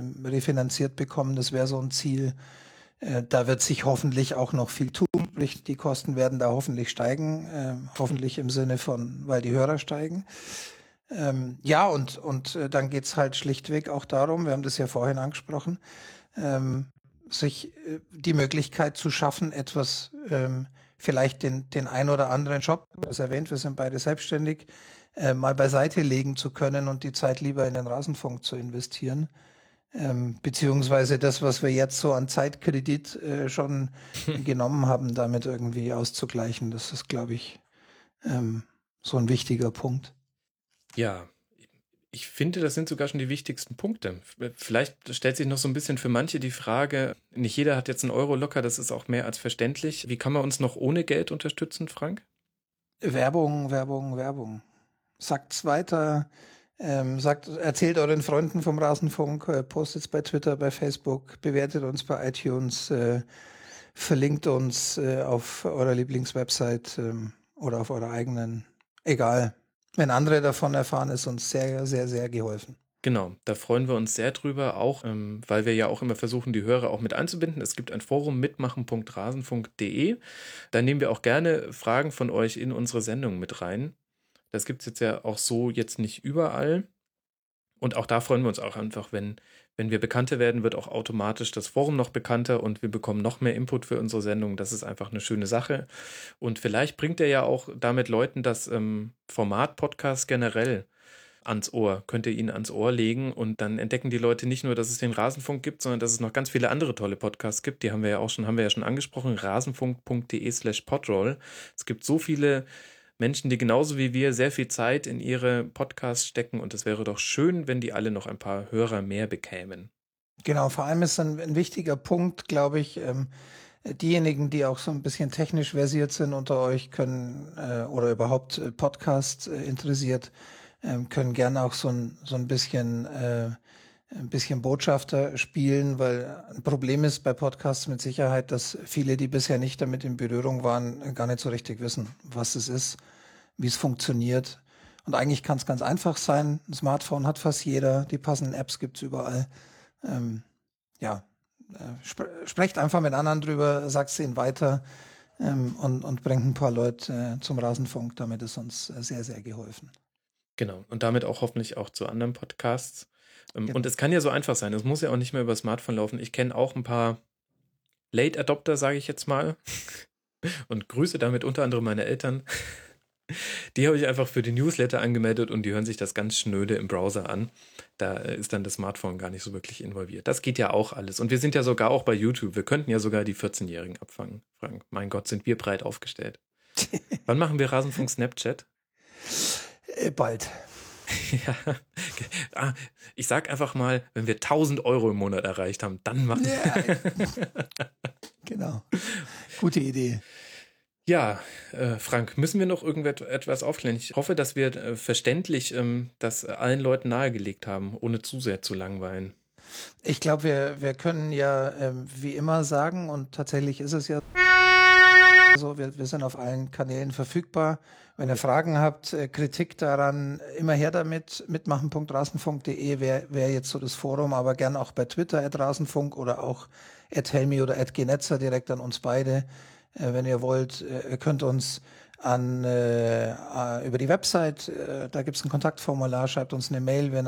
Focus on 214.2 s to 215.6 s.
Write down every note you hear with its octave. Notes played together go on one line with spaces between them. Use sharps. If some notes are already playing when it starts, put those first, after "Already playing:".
F#4